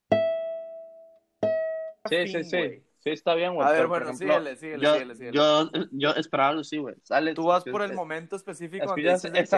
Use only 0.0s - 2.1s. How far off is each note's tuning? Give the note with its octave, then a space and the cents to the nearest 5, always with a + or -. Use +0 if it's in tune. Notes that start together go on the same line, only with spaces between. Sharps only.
E5 -10
E5 -45